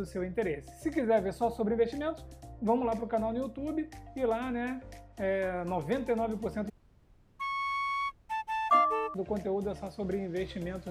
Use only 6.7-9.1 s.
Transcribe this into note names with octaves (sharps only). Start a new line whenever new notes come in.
C#6
A5
A5
D#4 D#5 F5 D6
A4